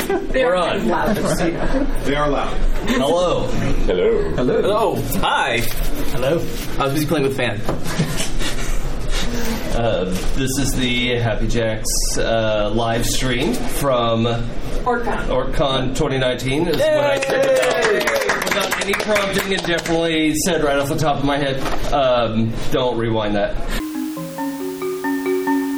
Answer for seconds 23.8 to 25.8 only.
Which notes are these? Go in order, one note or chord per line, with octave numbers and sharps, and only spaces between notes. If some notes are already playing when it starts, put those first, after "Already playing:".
Already playing: D#4
C4
E3
C#4
F#4
F#4
C#4
F#4
C#4